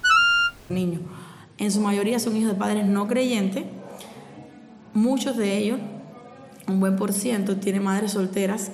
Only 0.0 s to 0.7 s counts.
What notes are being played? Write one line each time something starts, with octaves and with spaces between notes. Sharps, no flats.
F#6
E6
F6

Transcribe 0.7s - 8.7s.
niños. En su mayoría son hijos de padres no creyentes, muchos de ellos, un buen por ciento, tienen madres solteras